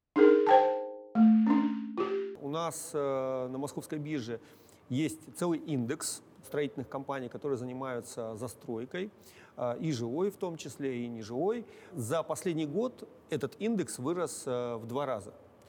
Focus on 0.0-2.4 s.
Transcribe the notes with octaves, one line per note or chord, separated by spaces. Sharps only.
D4 D#4 G#4 A#4
C5 G5 A5
A3
C#4 D4
F4 G4